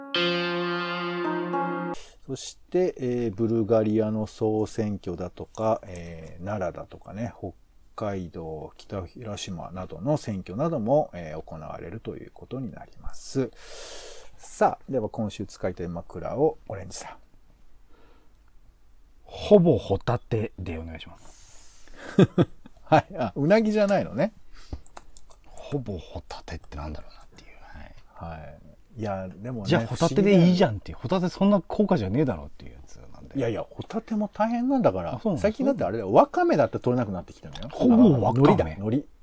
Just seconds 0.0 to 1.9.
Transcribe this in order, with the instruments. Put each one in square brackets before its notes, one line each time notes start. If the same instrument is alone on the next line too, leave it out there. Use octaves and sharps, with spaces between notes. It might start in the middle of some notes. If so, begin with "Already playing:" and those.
Already playing: [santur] C#4
[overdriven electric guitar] F3
[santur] D#4
C#4